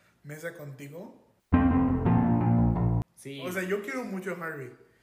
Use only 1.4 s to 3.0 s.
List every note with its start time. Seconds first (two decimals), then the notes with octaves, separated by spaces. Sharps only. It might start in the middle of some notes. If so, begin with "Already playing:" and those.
1.53 F2 C4
1.71 F1 C4
1.88 F1
2.05 A#2 F3
2.23 A#2
2.41 A#2
2.58 A#1
2.76 A#1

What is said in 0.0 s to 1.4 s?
mesa contigo.